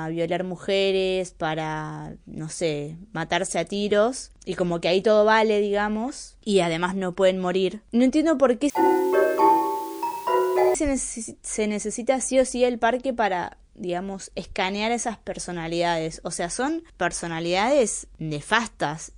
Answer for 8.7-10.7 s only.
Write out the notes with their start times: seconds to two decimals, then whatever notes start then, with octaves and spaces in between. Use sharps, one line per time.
8.75 C#4 E4 F#4 C5 F#5 A5
9.13 G4 A#4 C#5 D#5
9.38 E4 G4 G5 A5 C#6 D#6
10.03 A#5
10.27 F#4 B4 C5 E5 B5
10.56 F#4 A4 D#5 F#5 G#5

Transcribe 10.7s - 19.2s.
se, se necesita sí o sí el parque para digamos, escanear esas personalidades. O sea, son personalidades nefastas,